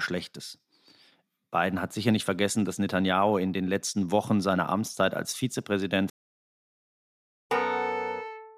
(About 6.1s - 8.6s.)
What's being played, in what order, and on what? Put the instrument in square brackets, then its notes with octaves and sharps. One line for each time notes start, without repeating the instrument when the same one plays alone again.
[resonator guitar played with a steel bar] F#2 B3 A#4 [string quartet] A4